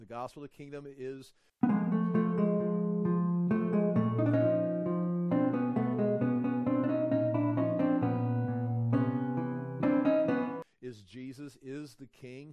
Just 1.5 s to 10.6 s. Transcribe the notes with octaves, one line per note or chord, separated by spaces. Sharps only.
B3
F3 G#3 A#3
A3
F3 A3
G#3
F3
F3
F3 A3
G#3
A#2 A3
D#4
D4
C#4 D#4
F3
F3
B2 C4 D4
B3 C#4
B2 A3 B3
G#3
B2 B3 C#4
B3 C#4
B2 C4 D4
D4
C#4 D#4
A#2 C#4 D#4
D4 E4
F3 C#4 D#4
C4 D4
A#2 B3 C#4
A#2
C3 B3 C#4
E3
E3 C4 D4
C#4 D#4
E3 B3 C#4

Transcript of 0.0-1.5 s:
The gospel of the kingdom is